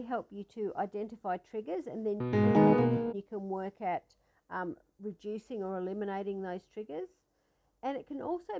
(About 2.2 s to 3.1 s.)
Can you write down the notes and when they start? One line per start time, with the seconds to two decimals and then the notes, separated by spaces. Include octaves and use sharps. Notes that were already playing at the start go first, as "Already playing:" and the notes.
Already playing: B2
2.33 G#2 G#3
2.44 A#3
2.55 D#3 G#3 B3 D#4 G#4
2.67 B3
2.78 B2 A#3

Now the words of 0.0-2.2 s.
help you to identify triggers and then